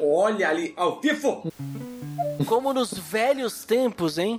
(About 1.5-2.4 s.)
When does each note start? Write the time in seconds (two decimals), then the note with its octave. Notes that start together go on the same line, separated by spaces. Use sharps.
1.59 C#3
1.75 A3
1.80 B3
2.02 D3
2.18 F5
2.23 D5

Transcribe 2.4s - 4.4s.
Como nos velhos tempos, hein?